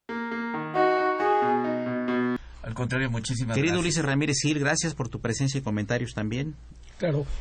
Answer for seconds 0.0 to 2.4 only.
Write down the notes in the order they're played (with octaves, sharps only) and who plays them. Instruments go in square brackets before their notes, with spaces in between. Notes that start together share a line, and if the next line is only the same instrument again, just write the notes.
[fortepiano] A#3
A#3
D#3
[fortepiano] D#4 [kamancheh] F#4
[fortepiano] D#4
[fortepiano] F#4 [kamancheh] G#4
[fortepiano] B2
D#4
B2
B2